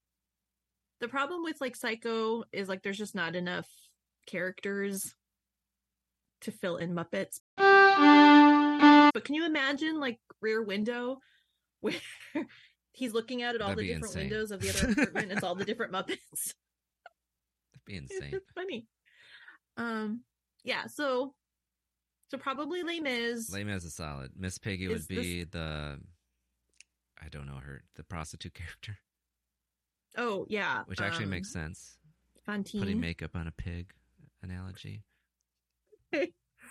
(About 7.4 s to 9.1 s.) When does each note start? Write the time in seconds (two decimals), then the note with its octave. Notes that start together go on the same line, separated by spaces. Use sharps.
7.60 G4
8.00 D4
8.81 D4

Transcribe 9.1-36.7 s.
But can you imagine like Rear Window where he's looking out at all That'd the different insane. windows of the other apartment? It's all the different Muppets. Be insane. it's funny. Um, yeah. So, so probably Les Mis. Les Mis is solid. Miss Piggy Is would be the I don't know her, the prostitute character, Oh yeah, which actually um, makes sense. Fantine. Putting makeup on a pig analogy. I'm